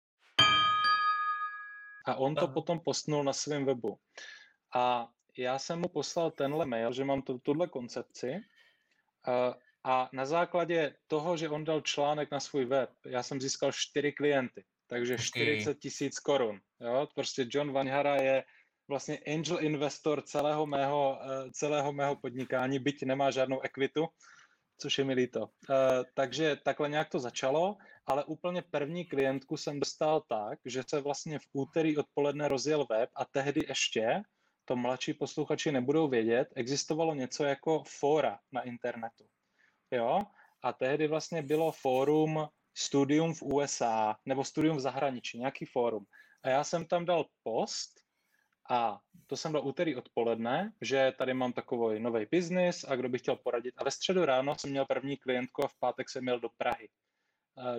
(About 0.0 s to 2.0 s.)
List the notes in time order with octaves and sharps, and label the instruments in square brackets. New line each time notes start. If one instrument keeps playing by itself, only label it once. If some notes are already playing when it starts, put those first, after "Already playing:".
[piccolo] D#6 [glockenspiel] G#6 D7 D#7 [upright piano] G7
[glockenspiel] G#6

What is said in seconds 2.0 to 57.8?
a on to Aha. potom postnul na svém webu. A já jsem mu poslal tenhle mail, že mám tuhle koncepci a, a na základě toho, že on dal článek na svůj web, já jsem získal čtyři klienty, takže okay. 40 tisíc korun. Jo? Prostě John Vanhara je vlastně angel investor celého mého, e, celého mého podnikání, byť nemá žádnou ekvitu, což je mi líto. Uh, takže takhle nějak to začalo, ale úplně první klientku jsem dostal tak, že se vlastně v úterý odpoledne rozjel web a tehdy ještě to mladší posluchači nebudou vědět, existovalo něco jako fóra na internetu. Jo? A tehdy vlastně bylo fórum studium v USA nebo studium v zahraničí, nějaký fórum. A já jsem tam dal post a to jsem dal úterý odpoledne, že tady mám takový nový biznis a kdo by chtěl poradit. A ve středu ráno jsem měl první klientku a v pátek jsem měl do Prahy. Eh,